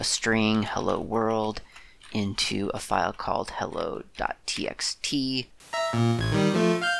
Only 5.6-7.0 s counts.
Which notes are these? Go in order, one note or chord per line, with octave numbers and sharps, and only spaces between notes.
E5 A#5
A#2
A1 G#6
D#3 G3
F3 A3
F5 F6 G6